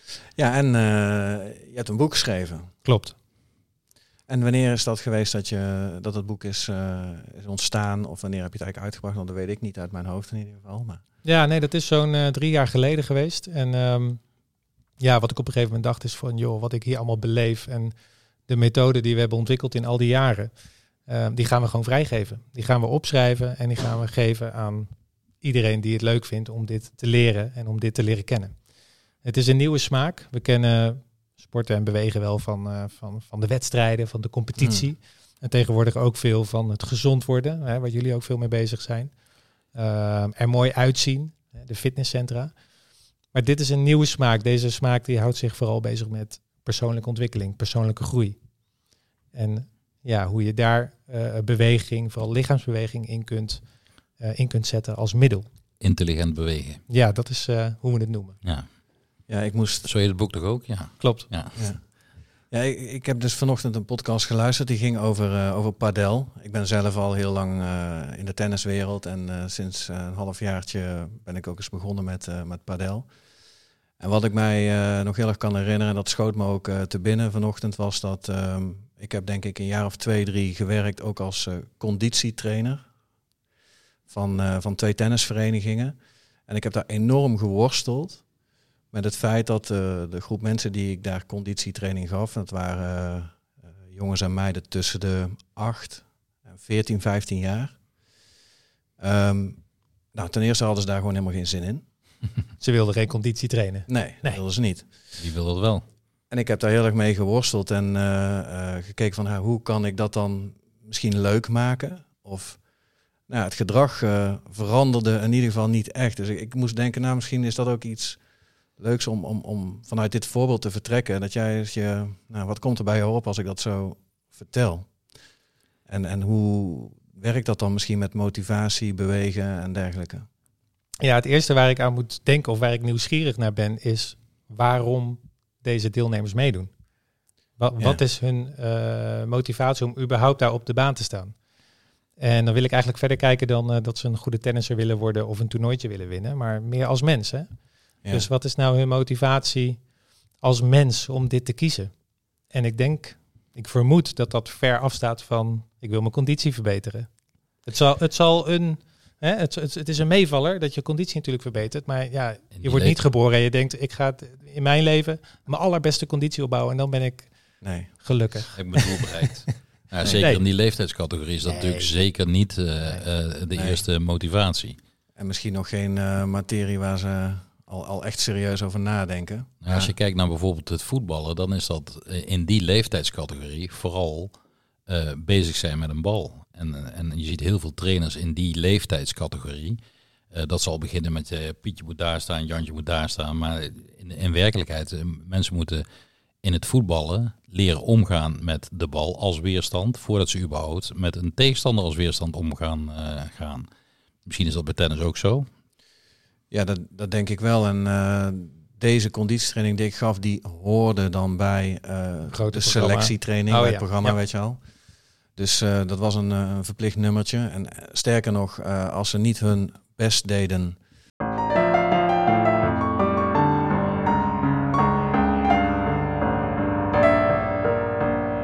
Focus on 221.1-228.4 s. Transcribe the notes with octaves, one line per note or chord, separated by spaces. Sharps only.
A1
A#5
D5
F3 E5
F5
F3 F5
G5
A2 F5
E5
F2
C#6
G3 D6
C#6
D3 A5
G1
C#2 A#5
C#3
C#6
C#2 A#5
C#2 G5
G5
G2 F5
D3
A1
G2
A#1 D5
E5
D5
A#1
A#1 A#4
A#1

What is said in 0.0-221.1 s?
Ja, en eh, je hebt een boek geschreven. Klopt. En wanneer is dat geweest dat, je, dat het boek is, eh, is ontstaan? Of wanneer heb je het eigenlijk uitgebracht? Want dat weet ik niet uit mijn hoofd in ieder geval. Maar... Ja, nee, dat is zo'n eh, drie jaar geleden geweest. En ehm, ja, wat ik op een gegeven moment dacht is van, joh, wat ik hier allemaal beleef en de methode die we hebben ontwikkeld in al die jaren, eh, die gaan we gewoon vrijgeven. Die gaan we opschrijven en die gaan we geven aan iedereen die het leuk vindt om dit te leren en om dit te leren kennen. Het is een nieuwe smaak. We kennen sporten en bewegen wel van, eh, van, van de wedstrijden, van de competitie. En tegenwoordig ook veel van het gezond worden, hè, waar jullie ook veel mee bezig zijn. Ehm, er mooi uitzien, de fitnesscentra. Maar dit is een nieuwe smaak. Deze smaak die houdt zich vooral bezig met persoonlijke ontwikkeling, persoonlijke groei. En ja, hoe je daar eh, beweging, vooral lichaamsbeweging, in kunt, eh, in kunt zetten als middel. Intelligent bewegen. Ja, dat is eh, hoe we het noemen. Ja. Ja, ik moest... Zo heet het boek toch ook? Ja. Klopt. Ja. Ja. Ja, ik, ik heb dus vanochtend een podcast geluisterd die ging over, eh, over padel. Ik ben zelf al heel lang eh, in de tenniswereld en eh, sinds een halfjaartje ben ik ook eens begonnen met, eh, met padel. En wat ik mij eh, nog heel erg kan herinneren, en dat schoot me ook eh, te binnen vanochtend, was dat ehm, ik heb denk ik een jaar of twee, drie gewerkt ook als eh, conditietrainer van, eh, van twee tennisverenigingen. En ik heb daar enorm geworsteld met het feit dat eh, de groep mensen die ik daar conditietraining gaf, dat waren jongens en meiden tussen de 8 en 14, 15 jaar. Ehm, nou, ten eerste hadden ze daar gewoon helemaal geen zin in. Ze wilden geen conditie trainen. Nee, dat Nee. wilden ze niet. Die wil dat wel. En ik heb daar heel erg mee geworsteld en eh, eh, gekeken van hoe kan ik dat dan misschien leuk maken? Of nou, het gedrag eh, veranderde in ieder geval niet echt. Dus ik, moest denken, nou misschien is dat ook iets leuks om, om, om vanuit dit voorbeeld te vertrekken. Dat jij je, nou wat komt er bij jou op als ik dat zo vertel? En, en hoe werkt dat dan misschien met motivatie, bewegen en dergelijke? Ja, het eerste waar ik aan moet denken of waar ik nieuwsgierig naar ben, is waarom deze deelnemers meedoen. Wat, Ja. wat is hun eh, motivatie om überhaupt daar op de baan te staan? En dan wil ik eigenlijk verder kijken dan eh, dat ze een goede tennisser willen worden of een toernooitje willen winnen, maar meer als mens. Hè? Ja. Dus wat is nou hun motivatie als mens om dit te kiezen? En ik denk, ik vermoed dat dat ver afstaat van ik wil mijn conditie verbeteren. Het zal, het zal een, hè, het, het, het is een meevaller dat je conditie natuurlijk verbetert, maar ja, je wordt niet geboren en je denkt ik ga het in mijn leven mijn allerbeste conditie opbouwen en dan ben ik nee. gelukkig. Heb ik mijn doel bereikt. Ja, zeker Nee. in die leeftijdscategorie is dat Nee. natuurlijk zeker niet eh, Nee. eh, de Nee. eerste motivatie. En misschien nog geen eh, materie waar ze al, al echt serieus over nadenken. Nou, Als je kijkt naar bijvoorbeeld het voetballen, dan is dat in die leeftijdscategorie vooral eh, bezig zijn met een bal. En, en je ziet heel veel trainers in die leeftijdscategorie. eh, dat zal beginnen met eh, Pietje moet daar staan, Jantje moet daar staan. Maar in, in werkelijkheid, eh, mensen moeten in het voetballen leren omgaan met de bal als weerstand. Voordat ze überhaupt met een tegenstander als weerstand omgaan eh, gaan. Misschien is dat bij tennis ook zo. Ja, dat, dat denk ik wel. En eh, deze conditietraining die ik gaf, die hoorde dan bij eh, Grote de programma. selectietraining, Oh, bij ja. het programma, Ja. weet je al. Dus eh, dat was een, eh, een verplicht nummertje. En eh, sterker nog, als ze niet hun best deden,